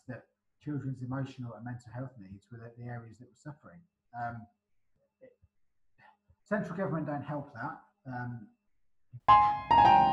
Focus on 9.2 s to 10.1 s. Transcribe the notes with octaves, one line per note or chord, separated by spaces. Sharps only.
G#5 C6
A#5
G#5
G5 A#5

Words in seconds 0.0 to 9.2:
that children's emotional and mental health needs were the, the areas that were suffering. Um, it, central government don't help that. Um, in